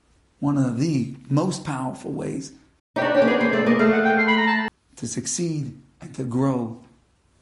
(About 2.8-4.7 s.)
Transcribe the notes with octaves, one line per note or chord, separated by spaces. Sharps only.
D#4 G4
D4 F#4
C#4 G4
A#3
B3 G#4
A#3 C5
A3 D5
A#3 D#5
A3 F5
F#5
G5
C6
B5
A#5
A5